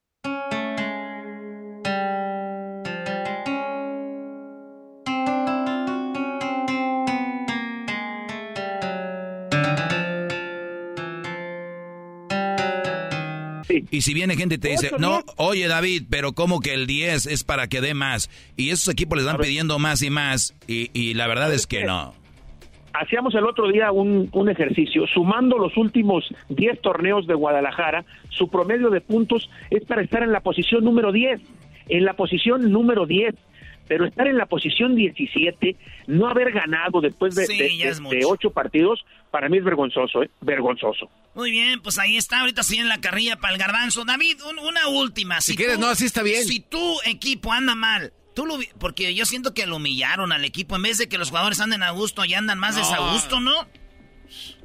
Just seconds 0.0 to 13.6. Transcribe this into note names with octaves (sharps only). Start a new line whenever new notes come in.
C#4
A3
G#3
G3
F3
G3
G#3
C#4
C4
D4
E4
F4
F#4
C#4
C4
C4
B3
A#3
G#3
A3
G3
F#3
D3
D#3
E3
F3
F3
E3
F3
G3
F#3
E3
D#3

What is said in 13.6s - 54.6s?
Y si viene gente y te dice, no, oye David, pero como que el 10 es para que dé más. Y esos equipos les van pidiendo más y más, y, y la verdad es que no hacíamos el otro día un, un, ejercicio, sumando los últimos 10 torneos de Guadalajara, su promedio de puntos es para estar en la posición número 10, en la posición número 10, pero estar en la posición 17, no haber ganado después de, de, 8 partidos, para mí es vergonzoso, ¿eh? vergonzoso. Muy bien, pues ahí está, ahorita sí en la carrilla para el garbanzo. David, una última. Si, quieres, no, así está bien. Si tu equipo anda mal, Tú lo, porque yo siento que lo humillaron al equipo. En vez de que los jugadores anden a gusto y andan más desagusto, ¿no?